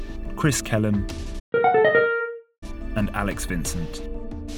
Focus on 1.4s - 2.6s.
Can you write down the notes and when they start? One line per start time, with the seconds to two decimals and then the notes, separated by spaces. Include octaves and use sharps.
1.54 A#4
1.64 F#5
1.74 A4
1.85 D#5
1.95 A#4